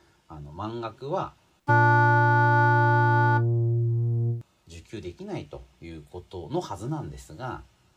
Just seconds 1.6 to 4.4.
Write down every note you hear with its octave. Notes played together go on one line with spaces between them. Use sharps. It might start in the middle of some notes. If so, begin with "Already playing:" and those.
A#2 D4